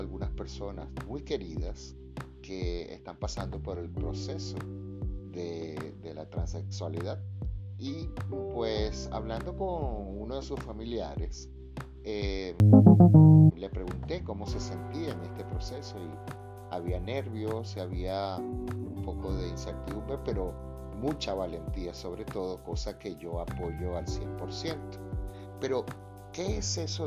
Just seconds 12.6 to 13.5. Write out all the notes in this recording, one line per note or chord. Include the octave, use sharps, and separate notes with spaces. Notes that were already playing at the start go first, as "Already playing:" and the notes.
Already playing: G#2
G#3 C4
F3 G#3
F3
D#3